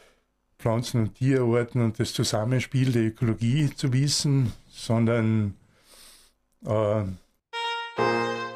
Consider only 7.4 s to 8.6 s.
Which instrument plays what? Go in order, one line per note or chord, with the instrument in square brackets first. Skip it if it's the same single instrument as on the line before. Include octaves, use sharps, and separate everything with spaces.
[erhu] A#4
[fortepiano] A#2 A#3 G#4 [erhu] C5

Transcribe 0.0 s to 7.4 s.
Pflanzen- und Tierarten und das Zusammenspiel der Ökologie zu wissen, sondern äh,